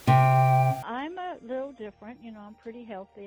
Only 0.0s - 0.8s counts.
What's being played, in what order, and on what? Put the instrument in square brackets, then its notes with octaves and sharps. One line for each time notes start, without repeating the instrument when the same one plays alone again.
[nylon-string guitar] C3 [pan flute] G5